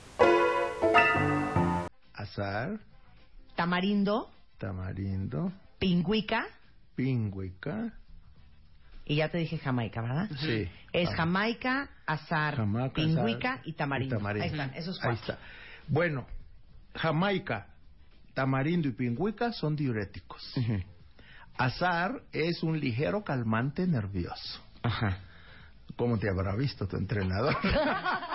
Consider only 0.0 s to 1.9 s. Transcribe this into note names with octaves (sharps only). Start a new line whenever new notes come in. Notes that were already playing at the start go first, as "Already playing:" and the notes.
F4 A4 B4 C#5
E4 A4
F5 A#5 D#6 A6 B6 E7
G1 D3
F2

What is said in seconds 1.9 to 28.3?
Azar, tamarindo, tamarindo, pingüica pingüica. y ya te dije Jamaica, ¿verdad? Sí. Es. Jamaica, azar, Jamaica, pingüica azar y tamarindo. y tamarindo. Ahí están, esos Ahí cuatro. está. Bueno, Jamaica, tamarindo y pingüica son diuréticos. Azar es un ligero calmante nervioso. Ajá. ¿Cómo te habrá visto tu entrenador?